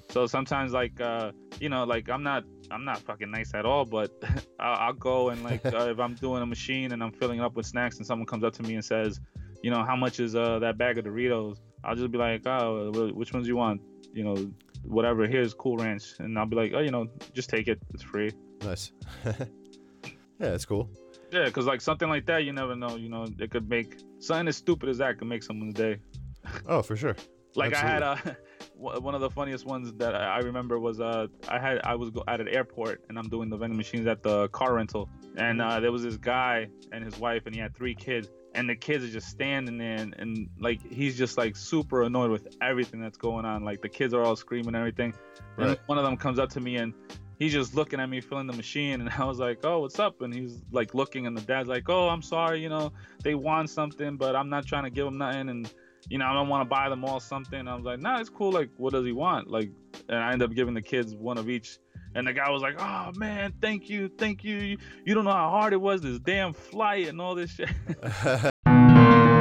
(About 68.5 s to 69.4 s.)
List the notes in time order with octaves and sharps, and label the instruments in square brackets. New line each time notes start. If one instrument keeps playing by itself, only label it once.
[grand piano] B2 [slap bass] D#3
[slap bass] D#3
[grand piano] A#2
[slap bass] A#3
[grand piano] A#2